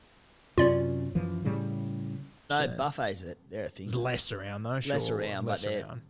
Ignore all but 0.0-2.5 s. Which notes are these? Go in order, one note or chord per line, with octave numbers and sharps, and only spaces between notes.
F#2 C3 C#4 F4 D5
F#2 E3 F3
A2 C#3 G3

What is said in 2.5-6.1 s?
No, no, there? buffets, they're, they're a thing. There's less around though. Less around, less but they're, around.